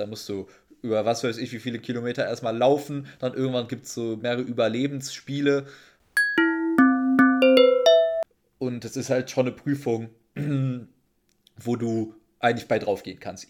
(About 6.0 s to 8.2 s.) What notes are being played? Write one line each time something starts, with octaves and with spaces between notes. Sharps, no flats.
G#6
E4
C4
C4
C5
B4
E5